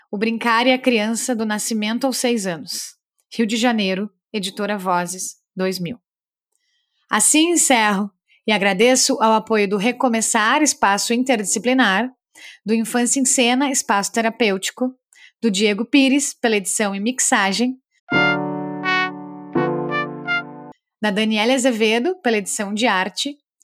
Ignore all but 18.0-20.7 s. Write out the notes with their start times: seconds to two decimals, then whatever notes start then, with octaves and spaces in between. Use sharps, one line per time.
18.11 D3 F#3 D4 F5
18.84 F#4
19.55 D3 F3 B3 F4 F#4
19.91 D5
20.27 F5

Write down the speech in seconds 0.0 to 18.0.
O Brincar e a Criança do Nascimento aos Seis Anos. Rio de Janeiro, editora Vozes, 2000. Assim encerro e agradeço ao apoio do Recomeçar Espaço Interdisciplinar, do Infância em Cena Espaço Terapêutico, do Diego Pires pela edição e mixagem,